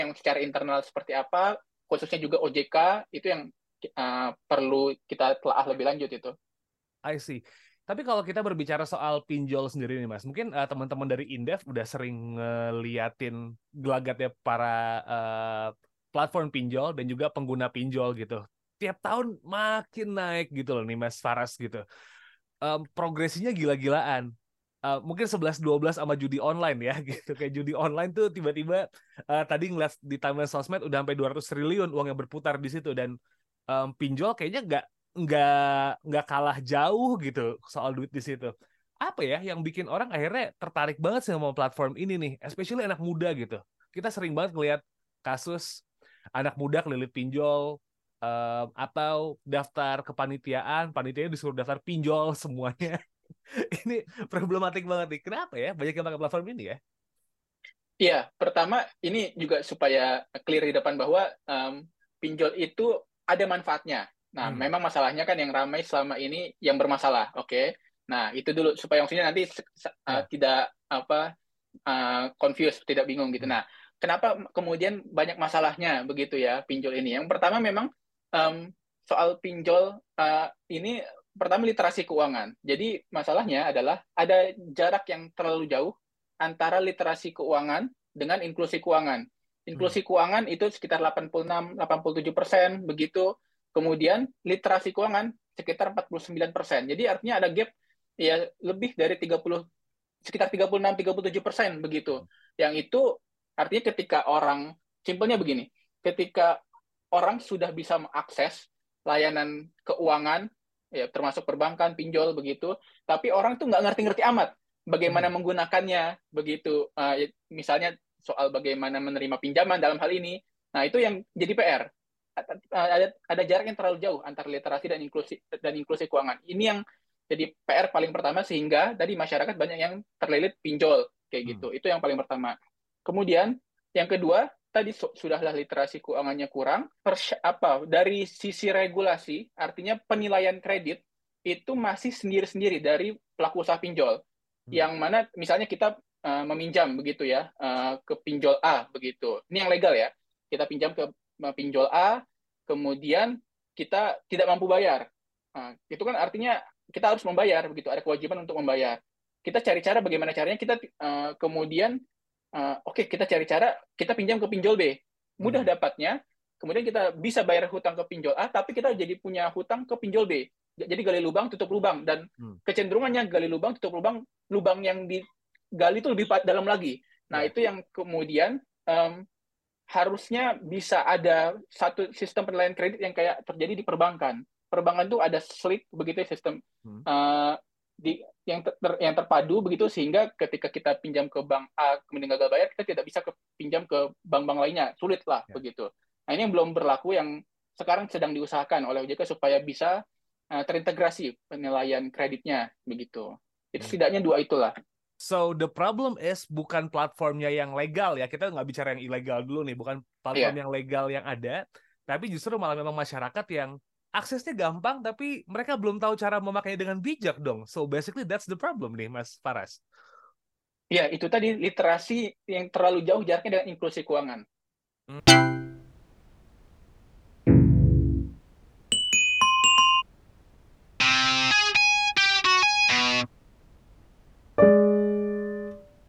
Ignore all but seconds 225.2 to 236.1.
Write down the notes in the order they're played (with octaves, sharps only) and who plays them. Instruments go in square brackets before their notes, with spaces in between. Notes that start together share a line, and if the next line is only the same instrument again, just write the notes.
[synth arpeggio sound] C3 E4 G5 F#6 C7
[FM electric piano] C2 F#2 A#2 C#3 E3
[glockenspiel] F#7
D#7
C6
F7
C6
[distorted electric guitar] C3
G#4
G#5
G4
F#4
G#5
B2
[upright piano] G#3 D5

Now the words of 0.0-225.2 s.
yang secara internal seperti apa, khususnya juga OJK itu yang uh, perlu kita telah lebih lanjut itu. I see. Tapi kalau kita berbicara soal pinjol sendiri nih Mas, mungkin uh, teman-teman dari Indef udah sering ngeliatin gelagatnya para uh, platform pinjol dan juga pengguna pinjol gitu. Tiap tahun makin naik gitu loh nih Mas Faras gitu. Um, progresinya gila-gilaan uh, mungkin 11 12 sama judi online ya gitu. Kayak judi online tuh tiba-tiba uh, tadi ngeliat di timeline sosmed udah sampai 200 triliun uang yang berputar di situ. Dan um, pinjol kayaknya nggak nggak nggak kalah jauh gitu soal duit di situ. Apa ya yang bikin orang akhirnya tertarik banget sama platform ini nih especially anak muda gitu. Kita sering banget ngeliat kasus anak muda kelilit pinjol um, atau daftar kepanitiaan. Panitianya disuruh daftar pinjol semuanya ini problematik banget nih. Kenapa ya banyak yang pakai platform ini ya? Iya, pertama ini juga supaya clear di depan bahwa um, pinjol itu ada manfaatnya. Nah, hmm. memang masalahnya kan yang ramai selama ini yang bermasalah, oke? Okay? Nah, itu dulu supaya maksudnya nanti uh, tidak apa uh, confused, tidak bingung gitu. Hmm. Nah, kenapa kemudian banyak masalahnya begitu ya pinjol ini? Yang pertama memang um, soal pinjol uh, ini pertama literasi keuangan. Jadi masalahnya adalah ada jarak yang terlalu jauh antara literasi keuangan dengan inklusi keuangan. Inklusi hmm. keuangan itu sekitar 86 87 persen begitu. Kemudian literasi keuangan sekitar 49 persen. Jadi artinya ada gap ya lebih dari 30 sekitar 36 37 persen begitu. Yang itu artinya ketika orang simpelnya begini, ketika orang sudah bisa mengakses layanan keuangan, ya termasuk perbankan, pinjol begitu, tapi orang tuh nggak ngerti-ngerti amat bagaimana hmm. menggunakannya begitu. Uh, misalnya soal bagaimana menerima pinjaman dalam hal ini. Nah itu yang jadi PR. Ada ada jarak yang terlalu jauh antara literasi dan inklusi dan inklusi keuangan. Ini yang jadi PR paling pertama sehingga tadi masyarakat banyak yang terlilit pinjol kayak hmm. gitu. Itu yang paling pertama. Kemudian yang kedua tadi sudahlah literasi keuangannya kurang. Pers apa dari sisi regulasi, artinya penilaian kredit itu masih sendiri-sendiri dari pelaku usaha pinjol. Hmm. Yang mana misalnya kita uh, meminjam begitu ya uh, ke pinjol A begitu. Ini yang legal ya. Kita pinjam ke uh, pinjol A, kemudian kita tidak mampu bayar. Uh, itu kan artinya kita harus membayar begitu. Ada kewajiban untuk membayar. Kita cari cara bagaimana caranya kita uh, kemudian uh, oke okay, kita cari cara kita pinjam ke pinjol B mudah hmm. dapatnya kemudian kita bisa bayar hutang ke pinjol A tapi kita jadi punya hutang ke pinjol B jadi gali lubang tutup lubang dan hmm. kecenderungannya gali lubang tutup lubang lubang yang digali itu lebih dalam lagi nah yeah. itu yang kemudian um, harusnya bisa ada satu sistem penilaian kredit yang kayak terjadi di perbankan perbankan itu ada slick begitu ya sistem hmm. uh, di yang ter, yang terpadu begitu sehingga ketika kita pinjam ke bank A kemudian gagal bayar kita tidak bisa ke pinjam ke bank-bank lainnya sulit lah ya. begitu nah ini yang belum berlaku yang sekarang sedang diusahakan oleh OJK supaya bisa uh, terintegrasi penilaian kreditnya begitu itu hmm. setidaknya dua itulah So the problem is bukan platformnya yang legal ya kita nggak bicara yang ilegal dulu nih bukan platform yeah. yang legal yang ada tapi justru malah memang masyarakat yang aksesnya gampang tapi mereka belum tahu cara memakainya dengan bijak dong. So basically that's the problem nih Mas Faras. Ya, itu tadi literasi yang terlalu jauh jaraknya dengan inklusi keuangan. Hmm.